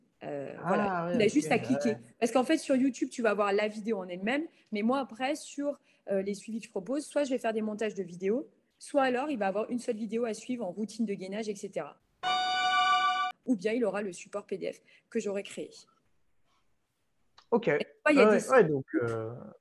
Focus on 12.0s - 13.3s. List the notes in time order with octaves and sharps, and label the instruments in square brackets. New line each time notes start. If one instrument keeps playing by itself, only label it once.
[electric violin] F#5 D6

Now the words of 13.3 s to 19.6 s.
Ou bien il aura le support PDF que j'aurai créé. Ok. donc, euh,